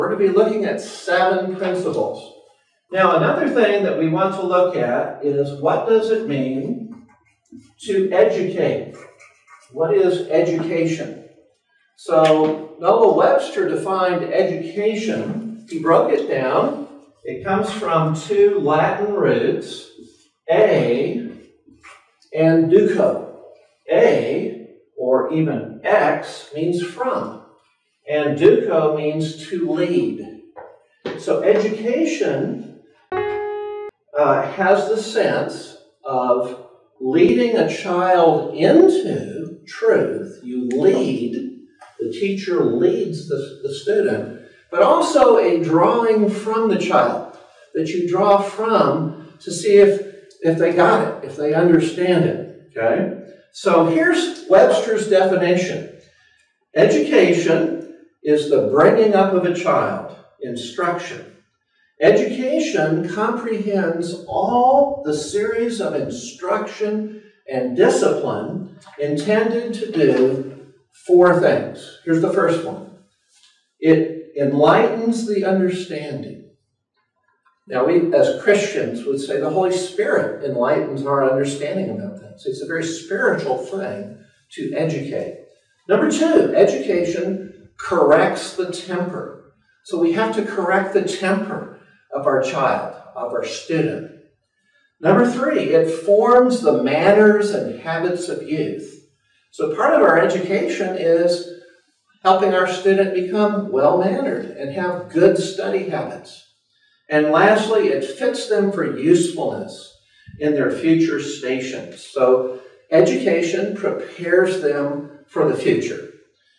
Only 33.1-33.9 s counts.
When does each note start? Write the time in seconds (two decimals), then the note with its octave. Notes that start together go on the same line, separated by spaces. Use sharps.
33.12 F#4
33.17 G#4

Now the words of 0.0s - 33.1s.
We're going to be looking at seven principles. Now, another thing that we want to look at is what does it mean to educate? What is education? So, Noah Webster defined education, he broke it down. It comes from two Latin roots, a and duco. A, or even ex, means from, and duco means to lead. So education